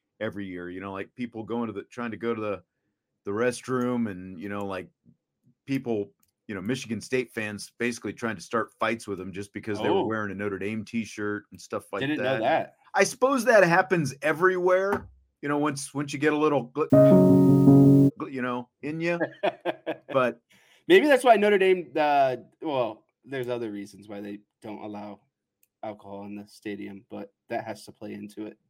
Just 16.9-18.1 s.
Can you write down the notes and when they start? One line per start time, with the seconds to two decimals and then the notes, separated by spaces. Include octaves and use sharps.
16.92 C#3 D#5
17.11 F#3
17.29 C#3
17.48 C#3
17.67 C#3
17.85 C#3